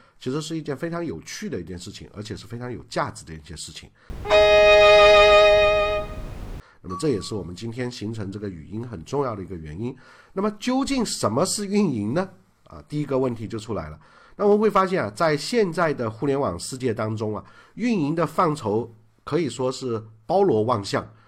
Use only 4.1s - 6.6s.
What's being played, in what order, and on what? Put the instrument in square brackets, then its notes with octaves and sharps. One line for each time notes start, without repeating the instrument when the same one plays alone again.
[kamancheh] G#4 D#5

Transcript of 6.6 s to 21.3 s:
那么这也是我们今天形成这个语音很重要的一个原因。那么究竟什么是运营呢？啊，第一个问题就出来了。那我们会发现啊，在现在的互联网世界当中啊，运营的范畴可以说是包罗万象。